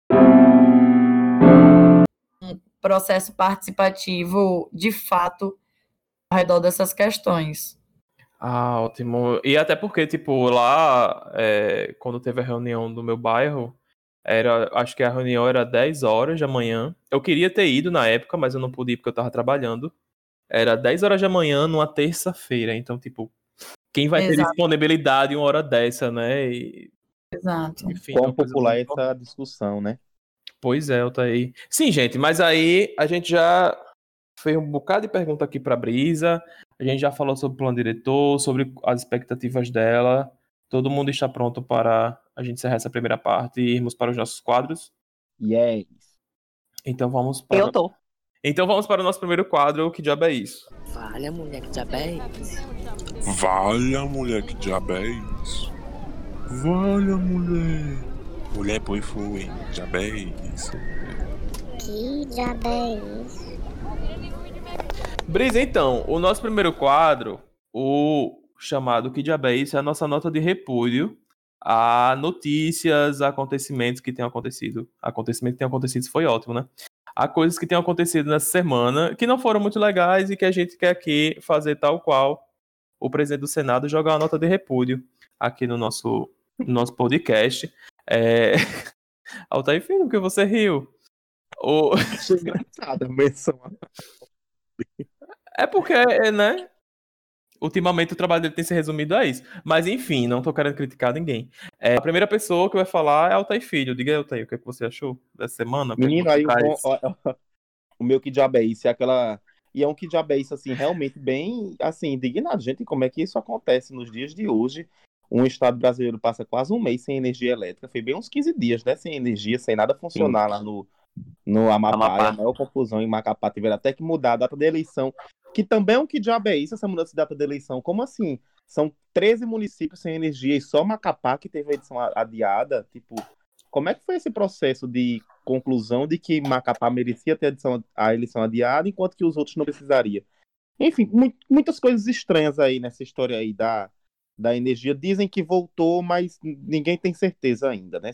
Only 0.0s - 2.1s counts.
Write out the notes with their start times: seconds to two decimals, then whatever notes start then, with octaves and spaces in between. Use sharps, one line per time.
0.10 B2 G3 C4 E4
1.41 C3 F3 A3 D4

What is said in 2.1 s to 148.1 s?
um processo participativo de fato ao redor dessas questões. Ah, ótimo. E até porque, tipo, lá, é, quando teve a reunião do meu bairro, era, acho que a reunião era 10 horas da manhã. Eu queria ter ido na época, mas eu não pude porque eu tava trabalhando. Era 10 horas da manhã numa terça-feira. Então, tipo, quem vai Exato. ter disponibilidade em uma hora dessa, né? E, Exato. Enfim, Quão popular é essa discussão, né? Pois é, eu tá aí. Sim, gente, mas aí a gente já fez um bocado de pergunta aqui para Brisa. A gente já falou sobre o plano diretor, sobre as expectativas dela. Todo mundo está pronto para a gente encerrar essa primeira parte e irmos para os nossos quadros? Yes. Então vamos para. Eu tô. Então vamos para o nosso primeiro quadro, que diabo é isso? Vale a mulher, que diabo é isso? Vale a mulher, que diabo é isso? Vale a mulher. Mulher põe fui, diabo é isso? Que diabo é isso? Brisa, então, o nosso primeiro quadro, o chamado Que Diabo é Isso? É a nossa nota de repúdio a notícias, acontecimentos que tenham acontecido. Acontecimentos que tenham acontecido foi ótimo, né? Há coisas que tenham acontecido nessa semana que não foram muito legais e que a gente quer aqui fazer tal qual o presidente do Senado jogar uma nota de repúdio aqui no nosso, no nosso podcast. É... Altair Filho, que você riu. O... Achei engraçado a menção. É porque, né? Ultimamente o trabalho dele tem se resumido a isso. Mas enfim, não tô querendo criticar ninguém. É, a primeira pessoa que vai falar é Altair Filho. Diga aí, Altair, o que, é que você achou dessa semana? É Menino, aí o, o meu que diabo é isso? É aquela. E é um que diabo é isso, assim, realmente bem, assim, indignado. Gente, como é que isso acontece nos dias de hoje? Um estado brasileiro passa quase um mês sem energia elétrica. Foi bem uns 15 dias, né? Sem energia, sem nada funcionar lá no, no Amapá. Amapá. É a maior confusão em Macapá. Tiveram até que mudar a data da eleição. Que também é um que diabo é isso, essa mudança de data da eleição. Como assim? São 13 municípios sem energia e só Macapá que teve a edição adiada. Tipo, como é que foi esse processo de conclusão de que Macapá merecia ter a, edição- a eleição adiada, enquanto que os outros não precisariam? Enfim, mu- muitas coisas estranhas aí nessa história aí da, da energia. Dizem que voltou, mas ninguém tem certeza ainda, né?